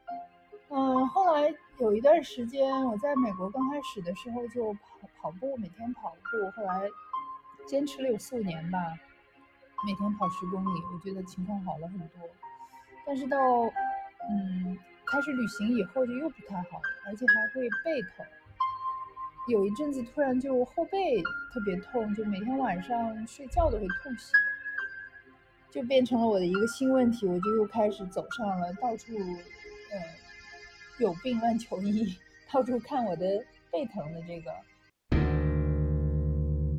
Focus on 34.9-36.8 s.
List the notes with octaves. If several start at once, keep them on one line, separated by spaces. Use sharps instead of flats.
D2 G#2 D#3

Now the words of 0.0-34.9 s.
嗯，后来有一段时间，我在美国刚开始的时候就跑跑步，每天跑步，后来坚持了有四五年吧，每天跑十公里，我觉得情况好了很多。但是到，嗯，开始旅行以后就又不太好，而且还会背疼。有一阵子突然就后背特别痛，就每天晚上睡觉都会痛醒，就变成了我的一个新问题。我就又开始走上了到处，嗯，有病乱求医，到处看我的背疼的这个